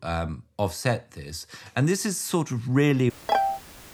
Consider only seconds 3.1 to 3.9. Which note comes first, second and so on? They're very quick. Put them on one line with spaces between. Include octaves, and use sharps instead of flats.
E5 G#5 G5